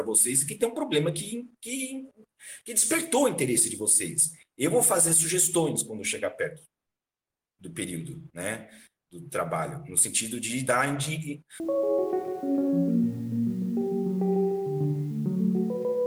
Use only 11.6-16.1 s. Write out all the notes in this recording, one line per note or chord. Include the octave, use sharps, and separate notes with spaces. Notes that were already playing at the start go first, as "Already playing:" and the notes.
Already playing: E4
C#5
G#4
F#4
F#4
F#4
C#4
C#4
F3
A#3
A#2
A#2
A#3
F#3
A#3
G4
F#3
F#3
G4
G4
G4
D3
D3
D3
A3
F#3
A3
F#4
B4
B4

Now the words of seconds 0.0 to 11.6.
vocês e que tem um problema que, que, que despertou o interesse de vocês. Eu vou fazer sugestões quando chegar perto do período, né, do trabalho, no sentido de dar, de,